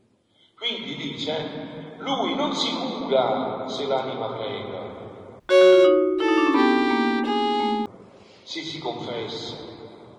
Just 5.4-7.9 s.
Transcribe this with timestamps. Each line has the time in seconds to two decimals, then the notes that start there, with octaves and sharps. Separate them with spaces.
5.49 F#4 C#5
5.61 F#4
5.73 F4
5.84 D#4
6.19 E4 A4
6.28 D#4
6.38 D4
6.47 C#4
6.55 B3 G4
6.90 A#3
7.25 G#4
7.60 A3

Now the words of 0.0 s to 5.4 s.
Quindi dice, lui non si cura se l'anima prega,